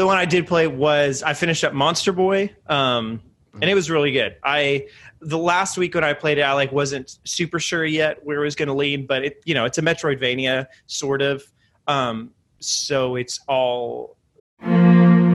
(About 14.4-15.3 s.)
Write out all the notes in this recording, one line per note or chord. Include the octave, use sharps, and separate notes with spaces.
F3 A#3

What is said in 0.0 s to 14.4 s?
one I did play was I finished up Monster Boy, um, and it was really good. I the last week when I played it, I like wasn't super sure yet where it was going to lead, but it you know it's a Metroidvania sort of, um, so it's all